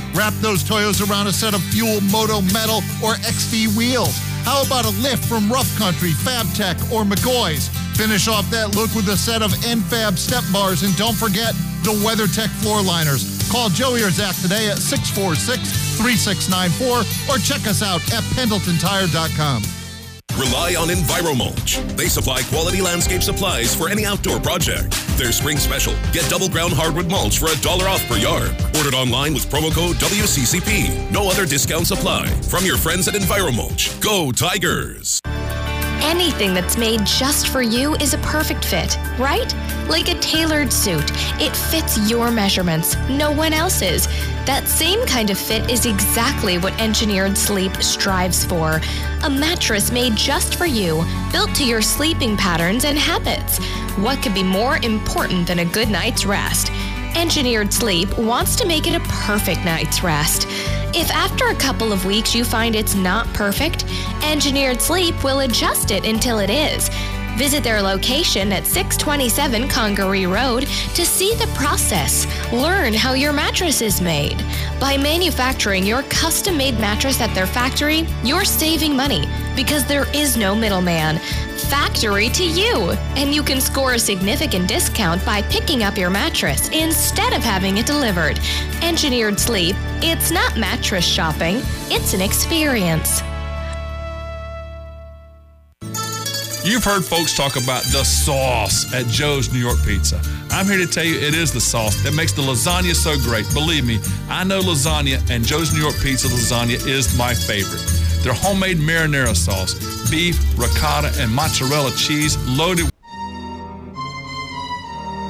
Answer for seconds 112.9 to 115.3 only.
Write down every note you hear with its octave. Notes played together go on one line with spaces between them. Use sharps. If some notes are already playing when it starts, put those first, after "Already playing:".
E2 B2 G3 A#5
G1 F2 C#3 C6
C6
B5
D#2 D#3 G3 A#5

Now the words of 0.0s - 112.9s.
Wrap those Toyos around a set of Fuel Moto Metal or XV wheels. How about a lift from Rough Country, FabTech, or McCoy's? Finish off that look with a set of NFAB step bars, and don't forget the WeatherTech floor liners. Call Joey or Zach today at 646-3694 or check us out at pendletontire.com. Rely on EnviroMulch. They supply quality landscape supplies for any outdoor project. Their spring special. Get double ground hardwood mulch for a dollar off per yard. Ordered online with promo code WCCP. No other discounts apply. From your friends at EnviroMulch. Go Tigers! Anything that's made just for you is a perfect fit, right? Like a tailored suit. It fits your measurements, no one else's. That same kind of fit is exactly what Engineered Sleep strives for. A mattress made just for you, built to your sleeping patterns and habits. What could be more important than a good night's rest? Engineered Sleep wants to make it a perfect night's rest. If after a couple of weeks you find it's not perfect, Engineered Sleep will adjust it until it is. Visit their location at 627 Congaree Road to see the process. Learn how your mattress is made. By manufacturing your custom made mattress at their factory, you're saving money because there is no middleman. Factory to you. And you can score a significant discount by picking up your mattress instead of having it delivered. Engineered Sleep, it's not mattress shopping, it's an experience. You've heard folks talk about the sauce at Joe's New York Pizza. I'm here to tell you it is the sauce that makes the lasagna so great. Believe me, I know lasagna, and Joe's New York Pizza lasagna is my favorite. Their homemade marinara sauce, beef, ricotta, and mozzarella cheese loaded